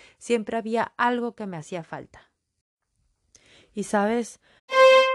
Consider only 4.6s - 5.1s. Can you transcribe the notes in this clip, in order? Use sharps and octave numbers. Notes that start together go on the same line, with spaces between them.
C5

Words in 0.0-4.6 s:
siempre había algo que me hacía falta. Y sabes,